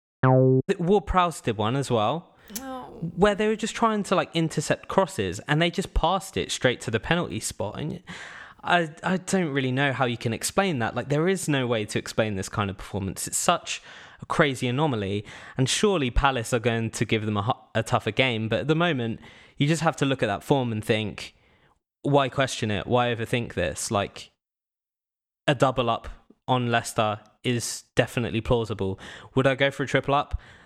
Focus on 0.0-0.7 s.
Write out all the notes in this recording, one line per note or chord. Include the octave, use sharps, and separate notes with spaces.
C3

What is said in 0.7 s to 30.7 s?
think Ward Prowse did one as well Oh, where they were just trying to like intercept crosses and they just passed it straight to the penalty spot and I I don't really know how you can explain that like there is no way to explain this kind of performance it's such a crazy anomaly and surely Palace are going to give them a, a tougher game but at the moment you just have to look at that form and think why question it? Why overthink this? Like a double up on Leicester is definitely plausible. Would I go for a triple up?